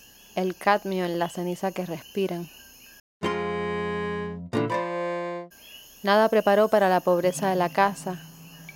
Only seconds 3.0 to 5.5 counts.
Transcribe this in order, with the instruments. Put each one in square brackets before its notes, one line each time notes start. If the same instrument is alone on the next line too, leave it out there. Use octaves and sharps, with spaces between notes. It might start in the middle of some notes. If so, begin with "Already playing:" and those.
[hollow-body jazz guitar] F2 F4 C6 [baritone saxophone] G#3
[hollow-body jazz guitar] A#2 D3 E3
[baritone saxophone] F3 [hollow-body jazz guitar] C5 D5 B5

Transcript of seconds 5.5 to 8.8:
Nada preparó para la pobreza de la casa,